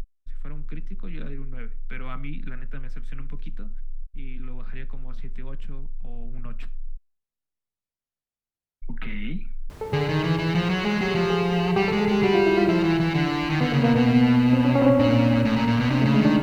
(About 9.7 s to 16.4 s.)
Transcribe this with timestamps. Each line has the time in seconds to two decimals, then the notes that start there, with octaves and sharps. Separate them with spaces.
9.81 A4
9.93 D3 G#4
10.09 D#3
10.24 E3
10.39 E3
10.55 F3
10.70 F#3
10.85 G#3 G#4
11.01 F#3 G4
11.15 F3
11.30 G#4
11.76 G3 G4
11.88 A4
11.92 G#3
12.00 G#4
12.08 G#3 G4
12.23 G3 F#4
12.34 F4
12.46 E4
12.57 F4
12.69 F3 E4
12.84 E3
13.00 E3
13.14 D3
13.50 D#3
13.61 D3 B3
13.72 C#3 A#3
13.84 B2 A#3
13.95 B2 B3
14.53 C4
14.65 C#4
14.75 C#4
14.82 C4
14.87 C#4
14.99 A#2 D4
15.45 A2
15.56 A#2
15.67 A#2
15.80 B2
15.90 C3 D4
16.02 A3
16.06 C#3
16.14 G#3
16.21 D#3 D4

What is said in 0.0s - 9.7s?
si fuera un crítico, yo le daría un 9. Pero a mí, la neta, me decepciona un poquito y lo bajaría como 7, 8 o un 8. Ok,